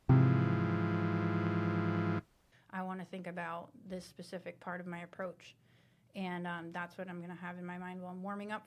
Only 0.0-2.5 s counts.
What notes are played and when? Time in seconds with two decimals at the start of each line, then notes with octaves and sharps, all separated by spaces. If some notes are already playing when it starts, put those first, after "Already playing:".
0.09 G#2 C3 E3 F3